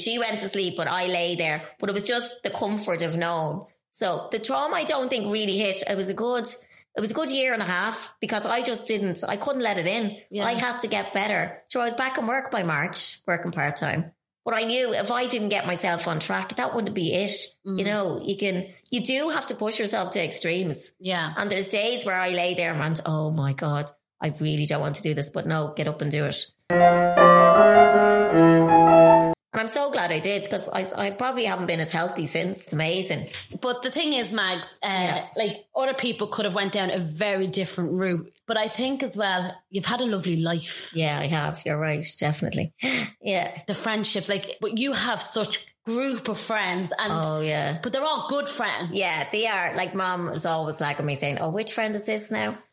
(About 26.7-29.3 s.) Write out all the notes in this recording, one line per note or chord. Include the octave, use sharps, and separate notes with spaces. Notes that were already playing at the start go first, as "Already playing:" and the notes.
Already playing: F3
F5
F3 D5
E5
G#3 E5
F5
G#3
E3
E3 G#5
E5
A5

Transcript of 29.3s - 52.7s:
And I'm so glad I did because I, I probably haven't been as healthy since. It's amazing. But the thing is, Mags, uh, Yeah. like other people could have went down a very different route. But I think as well, you've had a lovely life. Yeah, I have. You're right. Definitely. Yeah. The friendship, like, but you have such group of friends, and Oh, yeah. but they're all good friends. Yeah, they are. Like mom is always like me saying, Oh, which friend is this now?